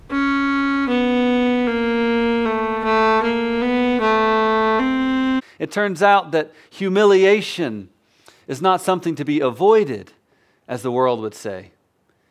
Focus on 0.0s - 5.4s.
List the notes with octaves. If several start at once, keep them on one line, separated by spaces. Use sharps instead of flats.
C#4
B3
A#3
A3
A3
A#3
B3
A3
C4